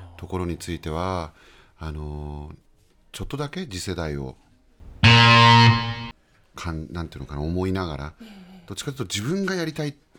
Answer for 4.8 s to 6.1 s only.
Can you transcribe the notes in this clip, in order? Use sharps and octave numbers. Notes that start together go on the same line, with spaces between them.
A#2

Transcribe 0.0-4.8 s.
ところについては、あの、ちょっとだけ次世代を